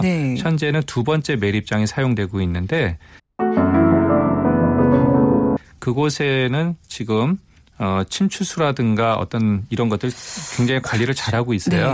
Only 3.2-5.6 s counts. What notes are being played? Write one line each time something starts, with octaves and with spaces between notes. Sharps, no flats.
A3 F#4
F#2
E3 E4
F#1
A3 D4
F#2
E3 B3
F#1
C#2 B3
B2 C#4
B3
A3
C#2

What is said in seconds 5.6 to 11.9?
그곳에는 지금 어 침추수라든가 어떤 이런 것들 굉장히 관리를 잘하고 있어요.